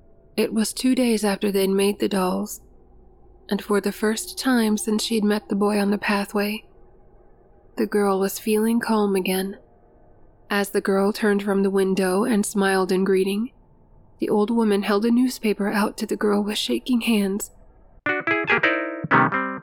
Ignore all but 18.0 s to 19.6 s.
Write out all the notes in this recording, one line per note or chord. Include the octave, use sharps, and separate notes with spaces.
D4 F#4
E4 G#4
A#3 G4 G#4 G#5 A5
D#4 E4 A#4 C5 D5
C3 D#3 G3 A3 B3 C#4
G3 C4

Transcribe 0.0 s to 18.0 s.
It was two days after they'd made the dolls, and for the first time since she'd met the boy on the pathway, the girl was feeling calm again. As the girl turned from the window and smiled in greeting, the old woman held a newspaper out to the girl with shaking hands.